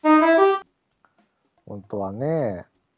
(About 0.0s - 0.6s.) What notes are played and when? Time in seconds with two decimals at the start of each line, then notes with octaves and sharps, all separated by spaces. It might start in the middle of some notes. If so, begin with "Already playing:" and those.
0.05 D#4
0.21 E4
0.38 G4